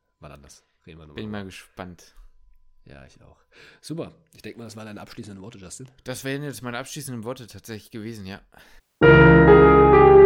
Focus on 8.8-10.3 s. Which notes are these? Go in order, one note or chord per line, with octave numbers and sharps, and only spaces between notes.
C#2 C#3 E3 A#4
G#4
G4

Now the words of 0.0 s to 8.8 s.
mal anders. Reden wir Bin ich nochmal. mal gespannt. Ja, ich auch. Super. Ich denke mal, das waren deine abschließenden Worte, Justin. Das wären jetzt meine abschließenden Worte tatsächlich gewesen, ja.